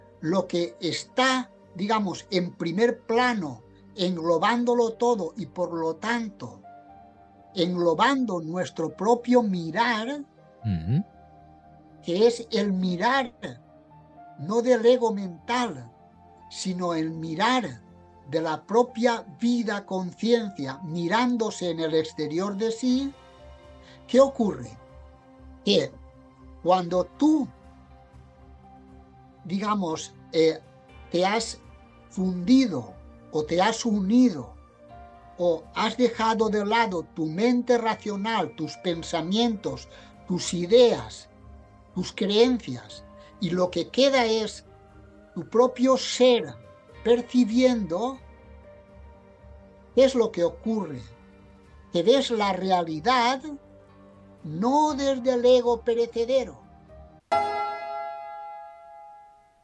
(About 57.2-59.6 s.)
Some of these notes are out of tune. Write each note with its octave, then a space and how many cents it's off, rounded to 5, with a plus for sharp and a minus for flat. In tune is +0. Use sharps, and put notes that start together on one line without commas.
G#4 -5 E5 +45